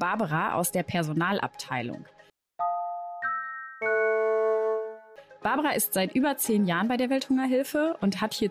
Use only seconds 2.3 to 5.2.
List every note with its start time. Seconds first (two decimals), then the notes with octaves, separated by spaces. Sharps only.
2.59 F5 A5 D#6
3.22 E6 G6 A#6
3.82 A3 F#6 C#7